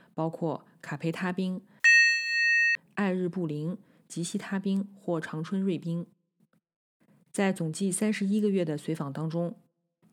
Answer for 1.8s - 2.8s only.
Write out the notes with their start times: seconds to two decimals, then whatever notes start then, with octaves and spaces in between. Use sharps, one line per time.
1.84 A#6 E7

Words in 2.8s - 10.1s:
艾日布林、吉西他滨或长春瑞滨。在总计三十一个月的随访当中